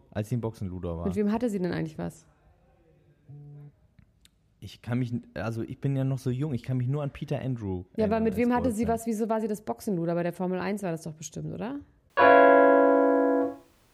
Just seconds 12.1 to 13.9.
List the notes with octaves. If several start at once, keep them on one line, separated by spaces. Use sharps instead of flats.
C#4 E4 F4 B4 C#5